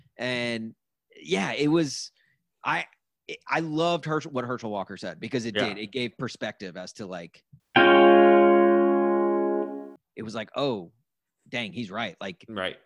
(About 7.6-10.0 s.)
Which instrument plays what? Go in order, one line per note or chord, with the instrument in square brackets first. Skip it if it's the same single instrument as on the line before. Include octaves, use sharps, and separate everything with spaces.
[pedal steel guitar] G#3 C#4 F4 G5